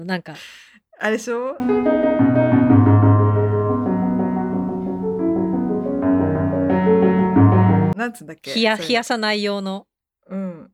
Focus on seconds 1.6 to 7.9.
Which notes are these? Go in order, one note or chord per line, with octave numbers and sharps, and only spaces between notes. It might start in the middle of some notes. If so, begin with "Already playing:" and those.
Already playing: B3
G#4
D#4
D#4
B2
D#4
B2
G#2
G#2
G#2
G#3
G#3
G#3
B3
F#3
B3
F#3
F#4
F#3
F#3
F#3
A4
E4
F#3
B3
G#3
C#4
F#2
D#3
F#2
C#4
F#3
A3
F#3
F#3
G#2
F#3
D#3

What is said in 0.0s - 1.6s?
なんかあれでしょ？